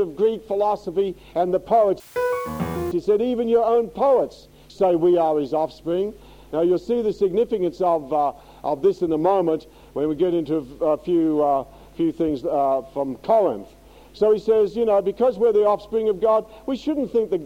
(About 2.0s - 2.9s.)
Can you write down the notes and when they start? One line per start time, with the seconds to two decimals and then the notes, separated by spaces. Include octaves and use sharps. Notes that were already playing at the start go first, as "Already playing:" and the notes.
2.16 B4
2.32 C#6
2.46 D#2
2.60 E2
2.75 F4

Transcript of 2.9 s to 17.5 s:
He said, even your own poets say we are his offspring. Now you'll see the significance of, uh, of this in a moment when we get into a few, uh, few things uh, from Corinth. So he says, you know, because we're the offspring of God, we shouldn't think that